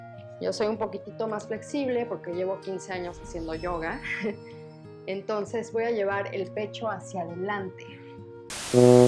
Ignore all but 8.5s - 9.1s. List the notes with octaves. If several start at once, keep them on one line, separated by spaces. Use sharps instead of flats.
B2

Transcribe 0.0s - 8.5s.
Yo soy un poquitito más flexible porque llevo 15 años haciendo yoga. Entonces voy a llevar el pecho hacia adelante.